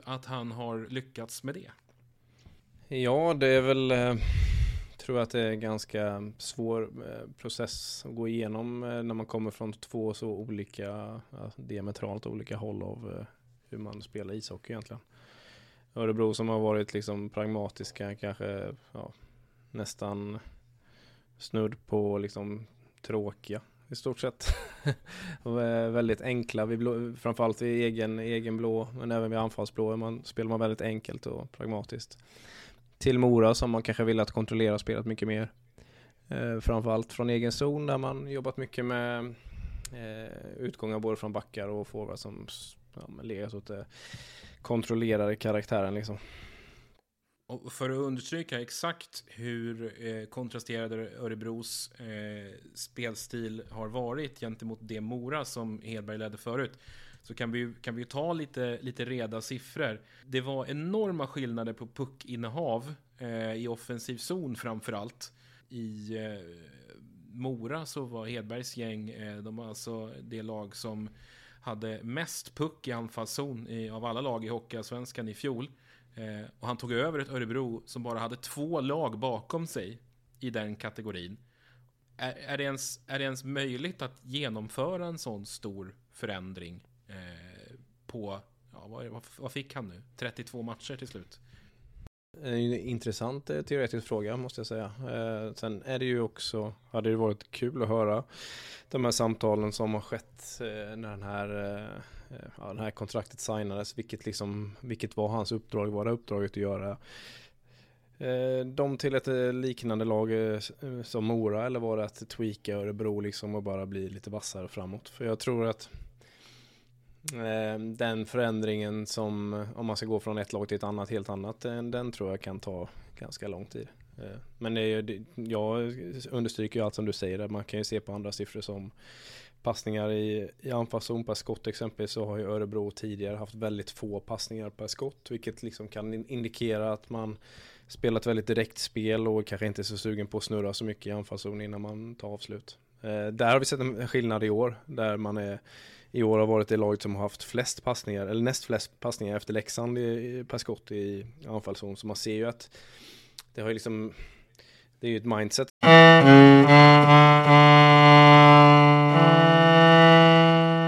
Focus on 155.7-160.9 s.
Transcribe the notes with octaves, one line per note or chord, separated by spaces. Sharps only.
E3
C#3
D3
D3
D3
E3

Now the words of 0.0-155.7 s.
att han har lyckats med det? Ja, det är väl eh, tror att det är en ganska svår eh, process att gå igenom eh, när man kommer från två så olika, ja, diametralt olika håll av eh, hur man spelar ishockey egentligen. Örebro som har varit liksom pragmatiska, kanske ja, nästan snudd på liksom tråkiga i stort sett. väldigt enkla, vi blå, framförallt i egen, egen blå, men även vid anfallsblå man, spelar man väldigt enkelt och pragmatiskt till Mora som man kanske vill att kontrollera spelet mycket mer. Eh, framförallt från egen zon där man jobbat mycket med eh, utgångar både från backar och forwards som ja, legat åt det kontrollerade karaktären liksom. Och för att understryka exakt hur eh, kontrasterade Örebros eh, spelstil har varit gentemot det Mora som Hedberg ledde förut så kan vi, kan vi ta lite, lite reda siffror. Det var enorma skillnader på puckinnehav eh, i offensiv zon framförallt. I eh, Mora så var Hedbergs gäng, eh, de var alltså det lag som hade mest puck i anfallszon i, av alla lag i Hockeyallsvenskan i fjol. Eh, och han tog över ett Örebro som bara hade två lag bakom sig i den kategorin. Är, är, det ens, är det ens möjligt att genomföra en sån stor förändring Eh, på, ja, vad, vad, fick han nu? 32 matcher till slut. En intressant eh, teoretisk fråga måste jag säga. Eh, sen är det ju också, hade det varit kul att höra de här samtalen som har skett eh, när den här, eh, eh ja, den här kontraktet signades. Vilket, liksom, vilket var hans uppdrag, var det uppdraget att göra eh, de till ett liknande lag som Mora eller var det att tweaka Örebro liksom och bara bli lite vassare framåt? För jag tror att Eh, den förändringen som, om man ska gå från ett lag till ett annat helt annat, eh, den, tror jag kan ta ganska lång tid. Eh, men det är, jag understryker ju allt som du säger, man kan ju se på andra siffror som passningar i, i anfallszon per skott exempelvis så har ju Örebro tidigare haft väldigt få passningar per skott vilket liksom kan indikera att man spelat väldigt direkt spel och kanske inte är så sugen på att snurra så mycket i anfallszon innan man tar avslut. Eh, där har vi sett en skillnad i år där man är i år har varit det laget som har haft flest passningar, eller näst flest passningar efter Leksand i, per skott i anfallszon. Så man ser ju att det har ju liksom det är ju ett mindset